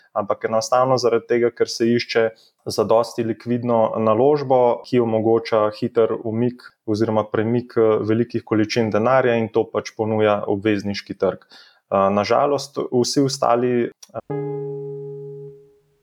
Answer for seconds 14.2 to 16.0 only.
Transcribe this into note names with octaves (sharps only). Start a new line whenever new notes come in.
D3 G#4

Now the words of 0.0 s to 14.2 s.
ampak enostavno zaradi tega, ker se išče za dosti likvidno naložbo, ki omogoča hiter umik oziroma premik eh, velikih količin denarja in to pač ponuja obvezniški trg. Eh, Nažalost, vsi ostali eh,